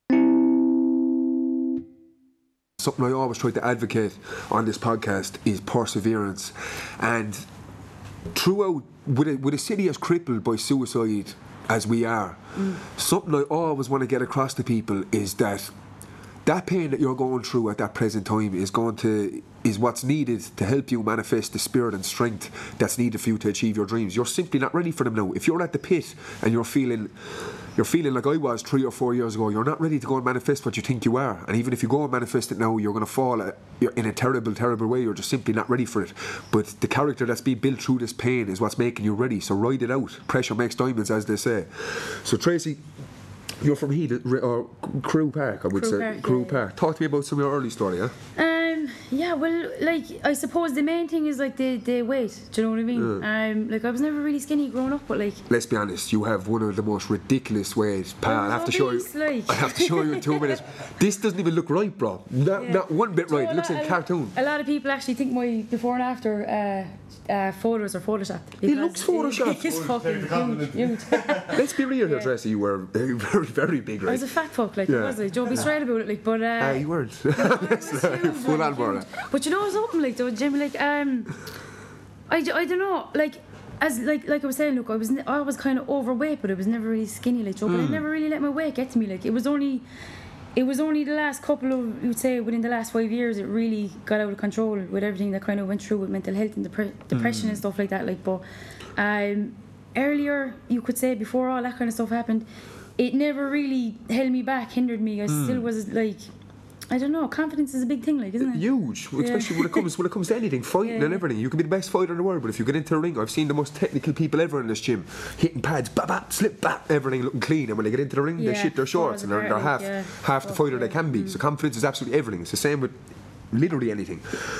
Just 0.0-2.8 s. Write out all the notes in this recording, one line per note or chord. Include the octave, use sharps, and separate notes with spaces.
C4 E4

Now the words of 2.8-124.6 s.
Something I always try to advocate on this podcast is perseverance. And throughout, with a, with a city as crippled by suicide as we are, something I always want to get across to people is that that pain that you're going through at that present time is going to is what's needed to help you manifest the spirit and strength that's needed for you to achieve your dreams. You're simply not ready for them now. If you're at the pit and you're feeling you're feeling like I was three or four years ago, you're not ready to go and manifest what you think you are. And even if you go and manifest it now, you're going to fall uh, you're in a terrible, terrible way. You're just simply not ready for it. But the character that's been built through this pain is what's making you ready. So ride it out. Pressure makes diamonds, as they say. So Tracy, you're from Heath or Crew Park, I would Crew say. Park, Crew yeah. Park. Talk to me about some of your early story, yeah? Um, yeah, well, like I suppose the main thing is like the, the weight. Do you know what I mean? Um, like I was never really skinny growing up, but like Let's be honest, you have one of the most ridiculous ways, pal. I have to show you. obese, like. I have to show you in two minutes. This doesn't even look right, bro. Not, Yeah. not one bit right. It looks lot- like a a- cartoon. A lot of people actually think my before and after uh, uh, photos are photoshopped. It looks photoshopped. It's fucking huge, huge. Let's be real here, Yeah. Tracy. You were very, very, very big, I was a fat fuck, like Yeah. was I? Joe, be straight about it, like. But uh, Ah, you weren't. It was huge, Full like, on it. But you know something like though, Jimmy, like um, I, I don't know, like as like like I was saying, look, I was I was kind of overweight, but I was never really skinny, like Joe. But Hmm. I never really let my weight get to me. Like it was only. It was only the last couple of, you would say, within the last five years, it really got out of control with everything that kind of went through with mental health and depre- depression and stuff like that. Like, but um, earlier, you could say, before all that kind of stuff happened, it never really held me back, hindered me. I still was like, I don't know, confidence is a big thing, like, isn't it? Huge, especially when it comes when it comes to anything, fighting Yeah. and everything. You can be the best fighter in the world, but if you get into the ring, I've seen the most technical people ever in this gym, hitting pads, bap bap, slip bap, everything looking clean. And when they get into the ring, they Yeah, shit their shorts, and they're, they're half yeah. half the Fuck, fighter they can be. So confidence is absolutely everything. It's the same with literally anything.